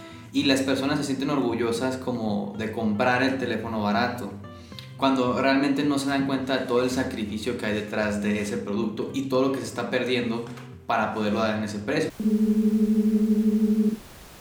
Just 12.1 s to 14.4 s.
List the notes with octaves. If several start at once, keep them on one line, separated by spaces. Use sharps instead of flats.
G#3 A3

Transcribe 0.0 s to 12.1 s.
y las personas se sienten orgullosas como de comprar el teléfono barato cuando realmente no se dan cuenta de todo el sacrificio que hay detrás de ese producto y todo lo que se está perdiendo para poderlo dar en ese precio.